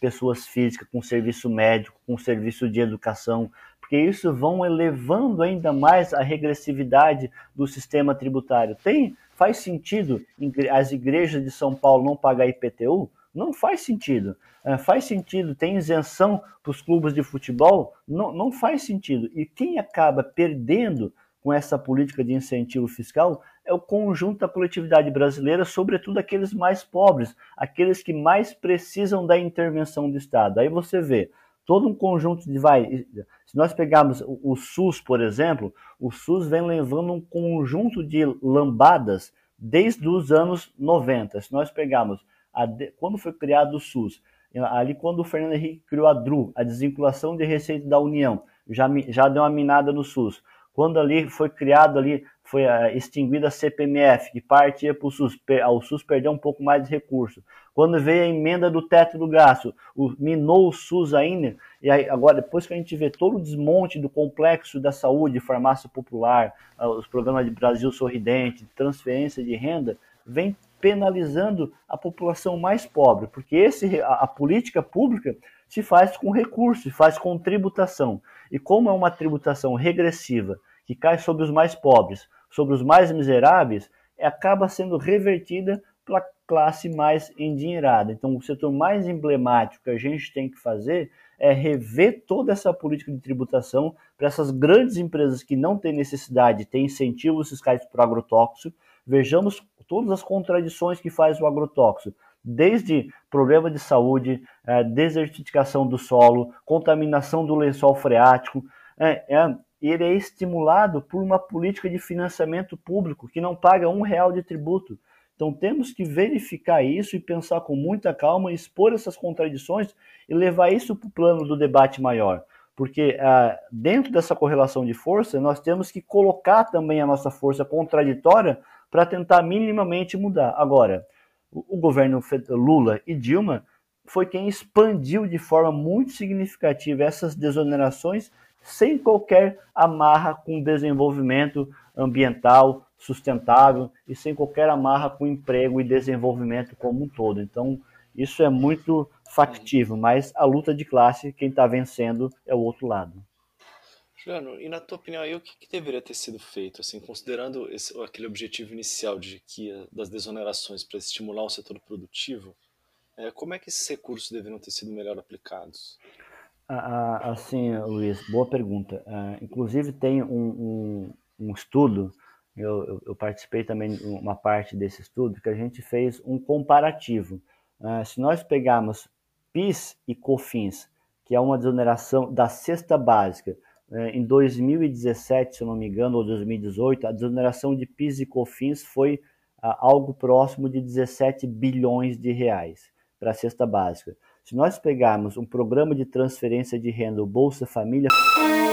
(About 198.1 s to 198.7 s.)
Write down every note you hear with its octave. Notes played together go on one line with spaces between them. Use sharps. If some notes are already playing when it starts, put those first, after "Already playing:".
Already playing: E6
A3 D#4